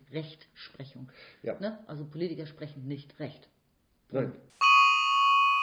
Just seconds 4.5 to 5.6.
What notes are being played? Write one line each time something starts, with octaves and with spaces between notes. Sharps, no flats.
C#6 D#6 D#7 F#7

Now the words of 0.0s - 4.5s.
Rechtsprechung. Mhm. Ja. Ne? Also Politiker sprechen nicht Recht. Punkt.